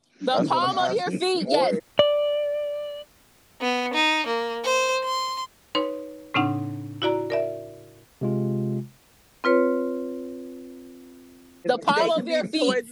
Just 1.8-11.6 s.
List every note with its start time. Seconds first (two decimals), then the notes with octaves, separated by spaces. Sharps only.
1.99 D5
3.61 B3
3.94 D#4
4.26 A#3
4.64 C5
5.04 C6
5.75 D#4 B4 C#5 C6
6.34 A2 C#3 C4 D4 D#4 F#5
7.02 E4 F#4 D5 A#5
7.30 A#4 D5 E5
8.21 C3 G#3 F4
9.44 C4 F4 B4 C#5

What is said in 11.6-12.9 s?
The palm of your feet.